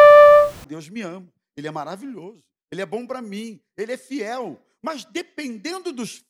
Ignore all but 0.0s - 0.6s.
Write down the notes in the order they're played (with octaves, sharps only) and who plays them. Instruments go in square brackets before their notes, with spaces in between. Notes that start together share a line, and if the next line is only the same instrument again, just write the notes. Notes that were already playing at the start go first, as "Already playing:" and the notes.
Already playing: [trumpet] D5